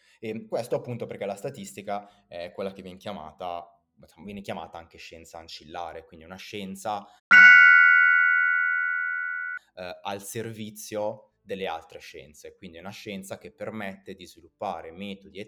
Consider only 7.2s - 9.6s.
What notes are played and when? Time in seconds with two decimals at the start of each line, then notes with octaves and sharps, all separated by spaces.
7.31 F6 F#6 B6 C#7 F7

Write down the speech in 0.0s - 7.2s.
E questo appunto perché la statistica è quella che viene chiamata, viene chiamata anche scienza ancillare, quindi una scienza